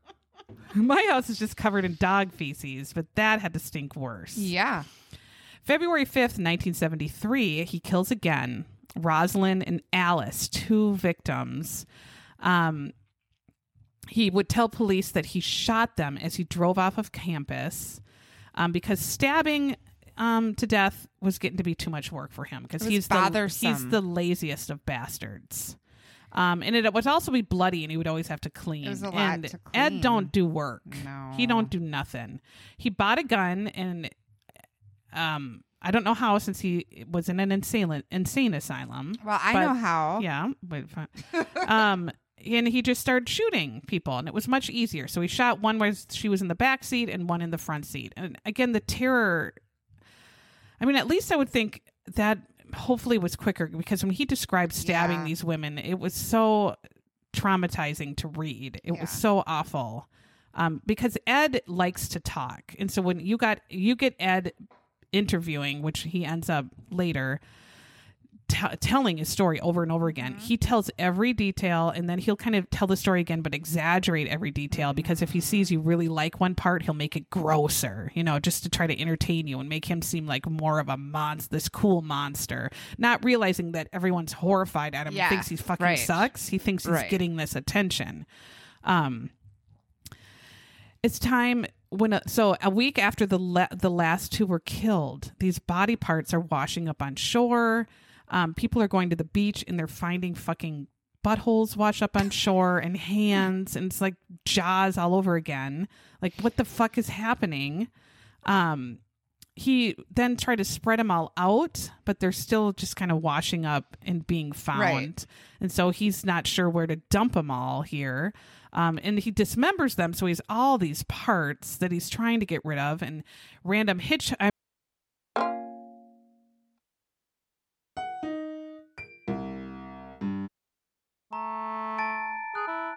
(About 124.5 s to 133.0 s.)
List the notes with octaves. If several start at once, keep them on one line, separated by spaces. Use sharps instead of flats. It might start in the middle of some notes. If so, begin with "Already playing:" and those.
A#3 C#4 F4
F#5
D#4
D7
C2
G2
A3 A#5
A5 A6 D7
G#4 F#6
E4